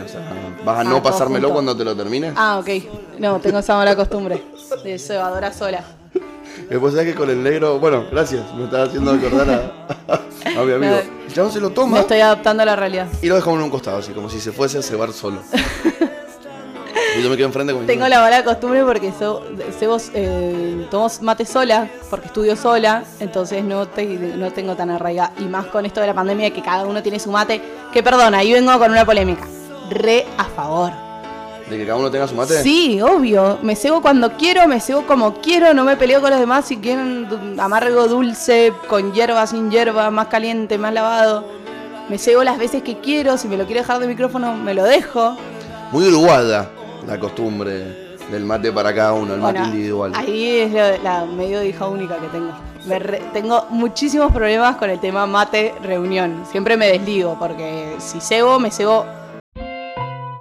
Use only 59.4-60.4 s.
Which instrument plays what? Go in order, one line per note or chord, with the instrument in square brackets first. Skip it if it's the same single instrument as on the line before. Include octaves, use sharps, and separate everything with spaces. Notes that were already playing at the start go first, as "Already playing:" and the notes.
[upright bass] B3 C4 [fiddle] C5 F5
[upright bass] C3 [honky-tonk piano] B4 B5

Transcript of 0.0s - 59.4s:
O sea, vas a Ah, no todo pasármelo junto. cuando te lo termines. Ah, ok. No, tengo esa mala costumbre de cebadora sola. Después sabes que con el negro, bueno, gracias, me estaba haciendo acordar a, a mi amigo. No. El chabón se lo Me estoy adaptando a la realidad. y lo deja en un costado, así como si se fuese a cebar solo. y yo me quedo enfrente como Tengo la mala costumbre porque so, cebo, eh, tomo mate sola, porque estudio sola, entonces no, te- no tengo tan arraigada. Y más con esto de la pandemia, que cada uno tiene su mate. Que perdona, ahí vengo con una polémica. Re a favor. De que cada uno tenga su mate. Sí, obvio. Me cebo cuando quiero, me cebo como quiero, no me peleo con los demás. Si quieren amargo, dulce, con hierba, sin hierba, más caliente, más lavado. Me cebo las veces que quiero. Si me lo quiero dejar de micrófono, me lo dejo. Muy uruguaya la costumbre del mate para cada uno, el mate individual. Ahí es la, la medio de hija única que tengo. Me re- tengo muchísimos problemas con el tema mate reunión. Siempre me desligo porque si cebo, me cebo